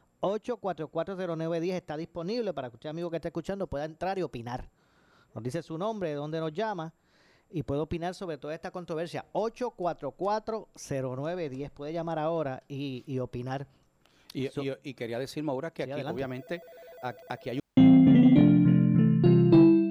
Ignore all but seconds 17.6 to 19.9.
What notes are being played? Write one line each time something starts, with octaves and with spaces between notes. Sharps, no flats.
A2 E3 G3 C4
D3 F3 A3 C4
B3
C4
C3 F3 A3 D4
C3 F3 A3
C3 E3 A3
C3 E3 G3 F4
D3 G3 E4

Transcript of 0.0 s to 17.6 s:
8440910 está disponible para que usted, amigo que está escuchando, pueda entrar y opinar. Nos dice su nombre, de dónde nos llama y puede opinar sobre toda esta controversia. 8440910. Puede llamar ahora y, y opinar. Y, So- y- y quería decir, Maura, que Sí, aquí adelante. obviamente aquí hay